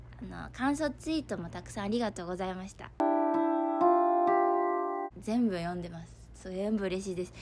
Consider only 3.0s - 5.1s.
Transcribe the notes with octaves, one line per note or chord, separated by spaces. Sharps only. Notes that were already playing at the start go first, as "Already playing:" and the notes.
Already playing: D4 E4 G4
E4
F4
G4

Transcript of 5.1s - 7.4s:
全部読んでます。そう、全部嬉しいです。